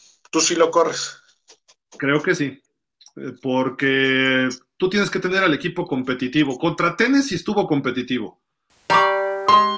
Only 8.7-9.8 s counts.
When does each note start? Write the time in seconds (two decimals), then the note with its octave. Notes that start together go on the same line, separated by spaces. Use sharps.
8.90 G3 D5 A#5 C#6 D6
9.48 G#3 C6